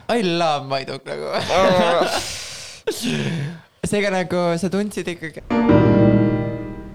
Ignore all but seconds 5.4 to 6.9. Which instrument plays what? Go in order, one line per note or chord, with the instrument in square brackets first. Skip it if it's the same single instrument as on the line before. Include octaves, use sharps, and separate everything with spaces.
[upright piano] A#3 D4
[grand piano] C2 A#2 G#3 [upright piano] D#3 G3